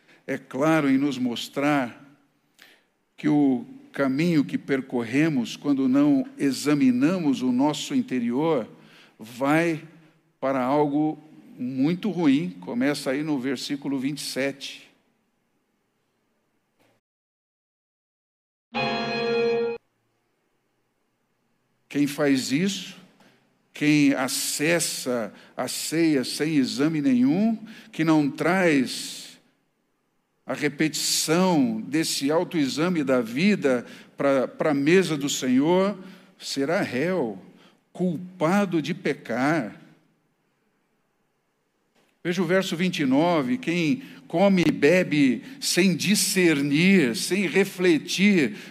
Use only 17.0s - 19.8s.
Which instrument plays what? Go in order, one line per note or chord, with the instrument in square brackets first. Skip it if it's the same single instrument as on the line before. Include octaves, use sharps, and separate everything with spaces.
[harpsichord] D2 C#3 C4 [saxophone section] A#3 [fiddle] G#5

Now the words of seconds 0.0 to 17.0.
é claro em nos mostrar que o caminho que percorremos quando não examinamos o nosso interior vai para algo muito ruim. Começa aí no versículo 27.